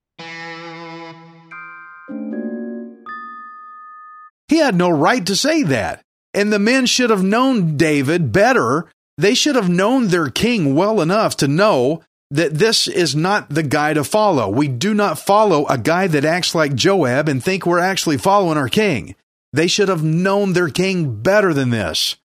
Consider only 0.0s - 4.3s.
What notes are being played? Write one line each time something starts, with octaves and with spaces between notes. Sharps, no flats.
E3
C6 D#6 F6 G6 C7 D7
A3 C#4 D4 C5
A#3 F4 F#4 A#4 D5 G#6
D#6 A6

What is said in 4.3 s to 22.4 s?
He had no right to say that. And the men should have known David better. They should have known their king well enough to know that this is not the guy to follow. We do not follow a guy that acts like Joab and think we're actually following our king. They should have known their king better than this.